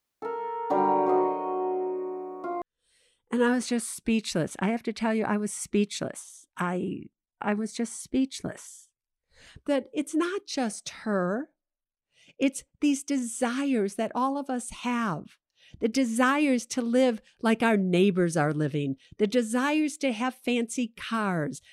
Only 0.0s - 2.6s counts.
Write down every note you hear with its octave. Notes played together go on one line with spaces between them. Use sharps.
A4 A#4
D3 F#3 G3
F#4 C5 D#5
F4